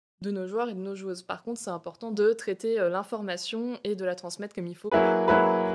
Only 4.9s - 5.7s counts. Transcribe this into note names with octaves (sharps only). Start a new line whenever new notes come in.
F#3 A#3 E4 G#4 B4
F#3 A#3 E4 G#4 B4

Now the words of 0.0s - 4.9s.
de nos joueurs et de nos joueuses. Par contre, c'est important de traiter euh, l'information et de la transmettre comme il faut